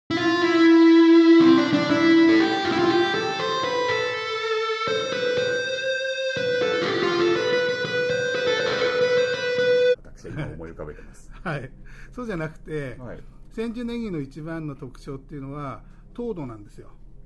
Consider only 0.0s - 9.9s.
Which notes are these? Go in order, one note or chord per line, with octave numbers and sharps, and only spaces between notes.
E4
F4
E4
C4
D4
D4
E4
A4
G4
F4
E4
F4
G4
A4
C5
B4
A4
C5
B4
C5
B4
A4
F4
G4
F4
A4
B4
B4
B4
B4
C5
B4
A4
C5
A4
B4
A4
B4
B4
C5
B4
B4